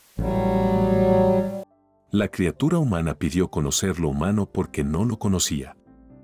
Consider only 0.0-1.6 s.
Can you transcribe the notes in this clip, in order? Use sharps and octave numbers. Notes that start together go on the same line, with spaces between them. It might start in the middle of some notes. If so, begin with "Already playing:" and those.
A1 F#3 G3